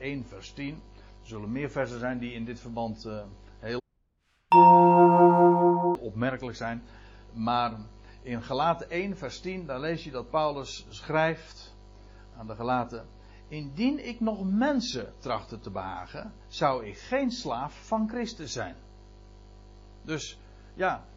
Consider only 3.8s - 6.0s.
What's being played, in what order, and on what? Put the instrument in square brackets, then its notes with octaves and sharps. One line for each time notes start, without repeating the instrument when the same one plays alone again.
[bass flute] F3 [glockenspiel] A#5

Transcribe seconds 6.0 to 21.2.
opmerkelijk zijn. Maar in Galaten 1 vers 10 daar lees je dat Paulus schrijft aan de Galaten. Indien ik nog mensen trachtte te behagen, zou ik geen slaaf van Christus zijn. Dus ja,